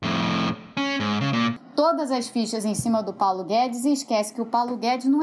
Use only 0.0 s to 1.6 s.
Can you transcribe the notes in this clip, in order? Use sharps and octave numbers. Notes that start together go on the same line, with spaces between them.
F2 A2
C#4
G#2
C#3
A#2